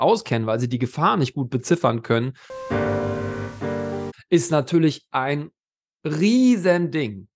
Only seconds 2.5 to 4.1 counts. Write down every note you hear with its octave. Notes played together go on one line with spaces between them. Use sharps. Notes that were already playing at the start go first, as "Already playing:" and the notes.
Already playing: C5
G#1 G2 D3 G3 A#3
G2 D3 G3 A#3
G4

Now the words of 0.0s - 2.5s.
auskennen, weil sie die Gefahr nicht gut beziffern können,